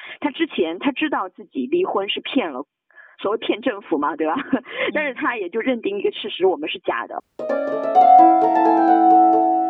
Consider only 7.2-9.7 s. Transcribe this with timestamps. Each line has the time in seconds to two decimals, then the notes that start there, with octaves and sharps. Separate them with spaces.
7.39 D#5
7.49 C#4 D5
7.67 A3 D#5
7.83 E5
7.95 A3 F#5
8.01 F5
8.18 E4
8.41 A3 A#5
8.55 A5
8.65 A3 G#5
8.77 G5
8.87 A3 F#5
9.10 A3
9.33 A3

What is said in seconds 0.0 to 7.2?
她之前她知道自己离婚是骗了。所谓骗政府嘛，对吧？但是他也就认定一个事实，我们是假的。